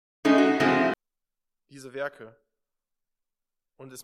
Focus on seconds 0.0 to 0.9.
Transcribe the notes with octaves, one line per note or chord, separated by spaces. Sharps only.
G#3 A3 C#4 D#4
F#4
F3 G#3 A3 C4 E4 F#4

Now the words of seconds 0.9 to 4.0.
diese Werke. Und es